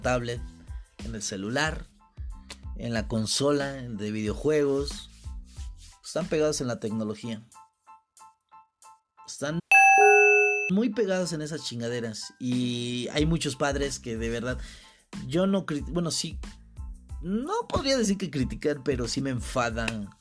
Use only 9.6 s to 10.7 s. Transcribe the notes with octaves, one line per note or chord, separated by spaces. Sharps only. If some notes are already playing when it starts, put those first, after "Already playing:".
G5 G#6 E7
G#4 F#5 F#6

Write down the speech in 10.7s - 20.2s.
muy pegados en esas chingaderas. Y hay muchos padres que de verdad... Yo no... Bueno, sí. no podría decir que criticar, pero sí me enfada